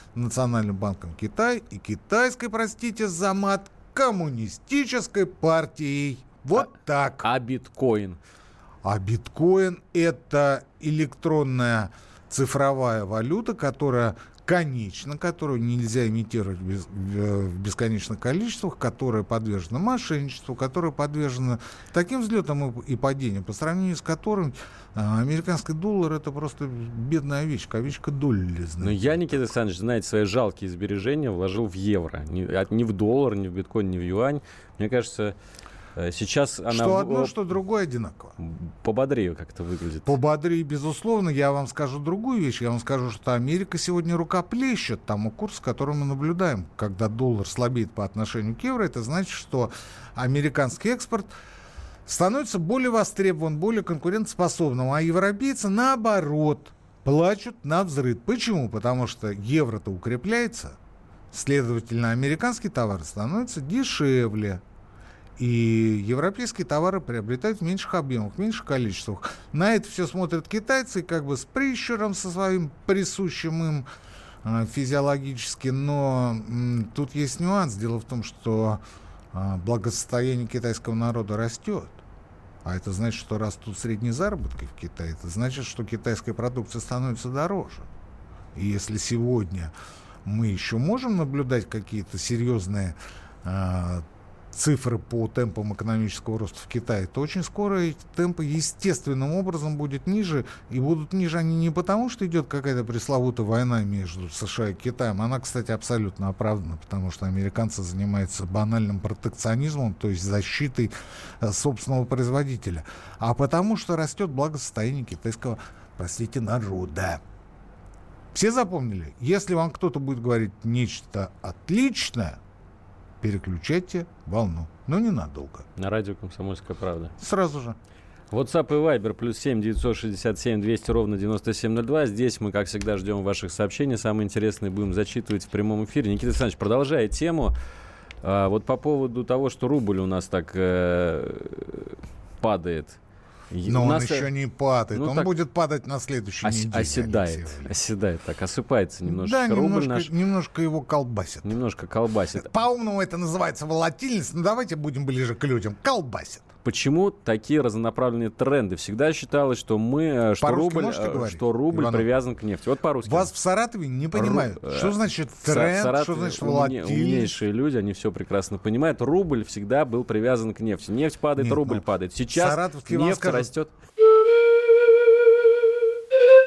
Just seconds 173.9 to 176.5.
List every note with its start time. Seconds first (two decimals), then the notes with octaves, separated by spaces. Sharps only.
173.98 A4
174.25 A#4
176.11 C5
176.19 B4
176.26 C5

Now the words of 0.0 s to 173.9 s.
Национальным банком Китая и китайской, простите за мат, коммунистической партией. Вот а, так. А биткоин? А биткоин это электронная цифровая валюта, которая конечно, которую нельзя имитировать в бесконечных количествах, которая подвержена мошенничеству, которая подвержена таким взлетам и падениям, по сравнению с которым а, американский доллар это просто бедная овечка, овечка Долли. Но я, Никита Александрович, знаете, свои жалкие сбережения вложил в евро. Не, в доллар, не в биткоин, не в юань. Мне кажется, сейчас она... Что одно, что другое одинаково. Пободрее как-то выглядит. Пободрее, безусловно. Я вам скажу другую вещь. Я вам скажу, что Америка сегодня рукоплещет тому курсу, который мы наблюдаем. Когда доллар слабеет по отношению к евро, это значит, что американский экспорт становится более востребован, более конкурентоспособным. А европейцы, наоборот, плачут на взрыв. Почему? Потому что евро-то укрепляется, следовательно, американский товар становится дешевле. И европейские товары приобретают в меньших объемах, в меньших количествах. На это все смотрят китайцы как бы с прищуром со своим присущим им э, физиологически. Но тут есть нюанс. Дело в том, что э, благосостояние китайского народа растет. А это значит, что растут средние заработки в Китае. Это значит, что китайская продукция становится дороже. И если сегодня мы еще можем наблюдать какие-то серьезные э, цифры по темпам экономического роста в Китае, то очень скоро эти темпы естественным образом будут ниже. И будут ниже они не потому, что идет какая-то пресловутая война между США и Китаем. Она, кстати, абсолютно оправдана, потому что американцы занимаются банальным протекционизмом, то есть защитой э, собственного производителя. А потому что растет благосостояние китайского, простите, народа. Все запомнили? Если вам кто-то будет говорить нечто отличное, переключайте волну. Но ненадолго. На радио «Комсомольская правда». Сразу же. WhatsApp и Viber плюс 7 967 200 ровно 9702. Здесь мы, как всегда, ждем ваших сообщений. Самые интересные будем зачитывать в прямом эфире. Никита Александрович, продолжая тему, а, вот по поводу того, что рубль у нас так э, падает. Но он нас... еще не падает. Ну, он так... будет падать на следующей ос- неделе. Оседает. Оседает. Так, осыпается немножко. Да, немножко, наш... немножко его колбасит. Немножко колбасит. По-умному это называется волатильность. Но давайте будем ближе к людям. Колбасит почему такие разнонаправленные тренды? Всегда считалось, что мы, э, что рубль, э, что рубль Иванов? привязан к нефти. Вот по-русски. Вас в Саратове не понимают. Ру... Что значит тренд, Саратове что значит волатильность? Умнейшие люди, они все прекрасно понимают. Рубль всегда был привязан к нефти. Нефть падает, Нет, рубль ну, падает. Сейчас нефть скажет, растет.